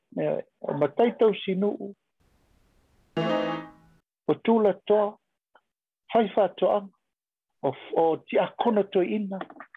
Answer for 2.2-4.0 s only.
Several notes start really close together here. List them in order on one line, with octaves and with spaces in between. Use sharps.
E3 A3 C4 D#4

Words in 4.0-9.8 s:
o tula toa fai to am o o ti akona ina